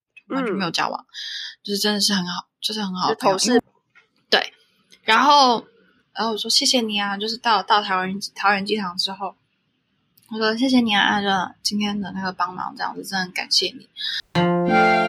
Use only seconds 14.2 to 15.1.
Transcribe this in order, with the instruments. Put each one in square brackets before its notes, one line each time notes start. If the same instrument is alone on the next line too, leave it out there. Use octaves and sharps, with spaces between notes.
[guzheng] F3
[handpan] A3 D4 [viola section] F5 G5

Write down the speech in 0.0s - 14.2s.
完全没有交往，就是真的是很好，就是很好。同事对，然后然后我说谢谢你啊，就是到到桃园桃园机场之后，我说谢谢你啊，就今天的那个帮忙这样子，真的很感谢你。